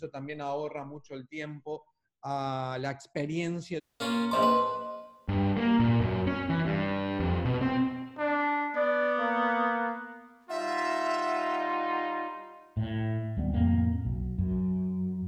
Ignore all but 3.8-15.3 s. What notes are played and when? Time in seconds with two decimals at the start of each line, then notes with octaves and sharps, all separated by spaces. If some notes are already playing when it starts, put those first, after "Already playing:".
4.00 A#3 C#4 F4
4.31 A#1 F3 D#5 C6 D6
4.43 B4
5.28 G2
5.57 A#3
5.80 A#2
6.00 F#2
6.27 C#4
6.49 E3
6.66 G2
7.20 F2
7.45 B2
7.61 C4
8.18 D4
8.75 B3 D5
9.19 A#3
10.50 G3 D#4 F4 E5 F#5
12.77 A2
13.37 D#2 G3 B3
13.54 F2 A2 A#3 C4
14.05 B1
14.38 F#2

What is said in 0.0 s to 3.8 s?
eso también ahorra mucho el tiempo a la experiencia